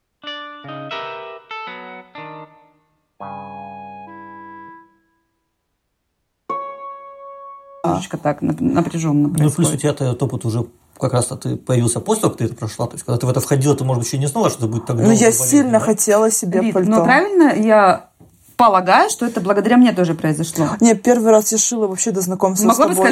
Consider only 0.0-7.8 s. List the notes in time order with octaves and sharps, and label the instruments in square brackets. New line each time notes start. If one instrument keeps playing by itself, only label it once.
[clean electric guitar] D4 D5
C#3 D#4
G4 A#4 B4 E5
A4
F#3 B3
D#3 D4
[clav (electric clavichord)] G2 C#3 [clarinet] G#5
[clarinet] E4
[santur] C#5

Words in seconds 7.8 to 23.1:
немножечко так нап- напряженно Ну, плюс у тебя этот опыт уже как раз ты появился после того, как ты это прошла. То есть, когда ты в это входила, ты, может быть, еще не знала, что это будет так долго Ну, я сильно да? хотела себе Вид, пальто. Но правильно я полагаю, что это благодаря мне тоже произошло. Не, первый раз я шила вообще до знакомства Могла с бы тобой.